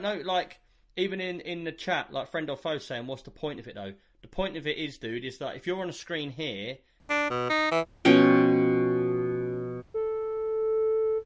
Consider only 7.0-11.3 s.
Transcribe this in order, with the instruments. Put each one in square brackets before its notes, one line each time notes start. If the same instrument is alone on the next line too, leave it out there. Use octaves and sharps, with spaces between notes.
[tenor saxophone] D4
B2
D#4
E3
[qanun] B2 F3 C#4 G5
[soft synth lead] A4